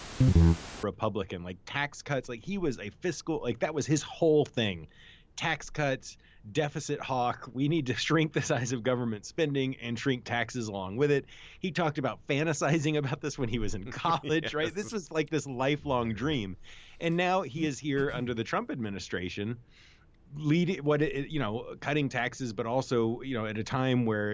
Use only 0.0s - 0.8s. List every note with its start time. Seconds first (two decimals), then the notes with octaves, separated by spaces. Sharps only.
0.20 C3
0.28 F#2
0.35 E2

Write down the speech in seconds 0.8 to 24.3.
Republican, like tax cuts. Like he was a fiscal, like that was his whole thing. Tax cuts, deficit hawk. We need to shrink the size of government spending and shrink taxes along with it. He talked about fantasizing about this when he was in college, Yes. right? This was like this lifelong dream. And now he is here under the Trump administration leading what it, you know cutting taxes but also you know at a time where